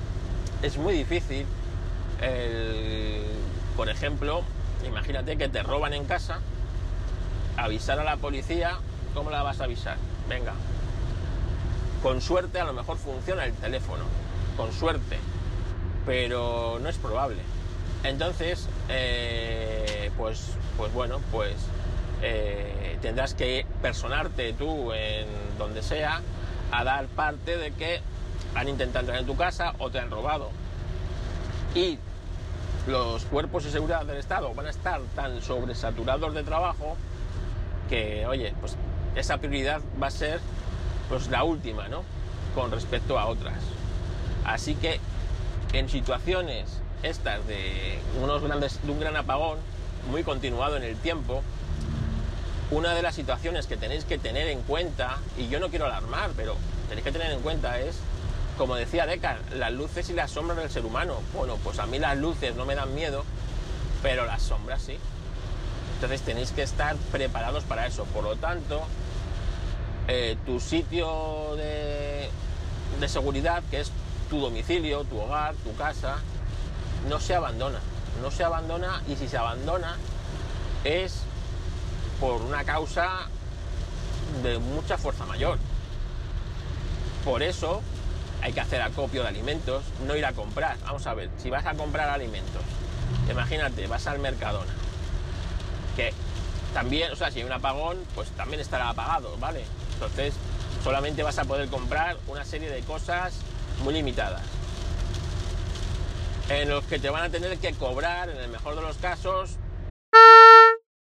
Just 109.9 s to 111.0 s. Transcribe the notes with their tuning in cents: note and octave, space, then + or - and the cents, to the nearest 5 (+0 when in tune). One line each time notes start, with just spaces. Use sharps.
A4 +45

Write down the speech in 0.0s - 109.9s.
es muy difícil, por ejemplo, imagínate que te roban en casa, avisar a la policía, ¿cómo la vas a avisar? Venga, con suerte a lo mejor funciona el teléfono, con suerte, pero no es probable. Entonces, eh, pues, pues bueno, pues eh, tendrás que personarte tú en donde sea a dar parte de que han intentado entrar en tu casa o te han robado. Y los cuerpos de seguridad del Estado van a estar tan sobresaturados de trabajo que, oye, pues esa prioridad va a ser pues la última, ¿no? Con respecto a otras. Así que en situaciones estas de unos grandes, de un gran apagón muy continuado en el tiempo, una de las situaciones que tenéis que tener en cuenta, y yo no quiero alarmar, pero tenéis que tener en cuenta es, como decía Decar, las luces y las sombras del ser humano. Bueno, pues a mí las luces no me dan miedo, pero las sombras sí. Entonces tenéis que estar preparados para eso. Por lo tanto, eh, tu sitio de, de seguridad, que es tu domicilio, tu hogar, tu casa, no se abandona. No se abandona y si se abandona es por una causa de mucha fuerza mayor. Por eso hay que hacer acopio de alimentos, no ir a comprar. Vamos a ver, si vas a comprar alimentos, imagínate, vas al Mercadona, que también, o sea, si hay un apagón, pues también estará apagado, ¿vale? Entonces, solamente vas a poder comprar una serie de cosas muy limitadas. En los que te van a tener que cobrar, en el mejor de los casos,